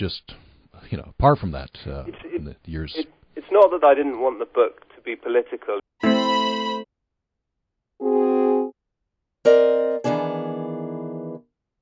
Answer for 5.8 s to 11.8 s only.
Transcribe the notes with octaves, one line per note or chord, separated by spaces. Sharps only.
A3 C4 E4 C5 B5
C4 F#4 G#4
C4 A#4 D5 D#5
D#3 E3 B3 D4 G#4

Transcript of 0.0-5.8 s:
Just you know, apart from that, uh, it's, it, in the years. It, it's not that I didn't want the book to be political.